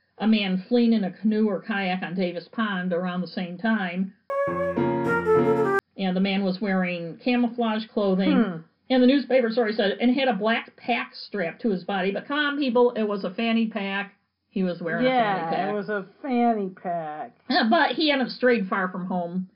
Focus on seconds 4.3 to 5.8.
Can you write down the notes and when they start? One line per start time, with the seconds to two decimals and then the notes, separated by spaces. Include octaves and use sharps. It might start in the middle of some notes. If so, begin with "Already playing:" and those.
Already playing: C#5
4.47 F2
4.76 C#3 F3 A#3
5.05 F2 A#4
5.25 A4
5.35 C#3 F3 A#3
5.44 A4
5.56 A4
5.64 G4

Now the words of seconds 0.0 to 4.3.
a man fleeing in a canoe or kayak on Davis Pond around the same time,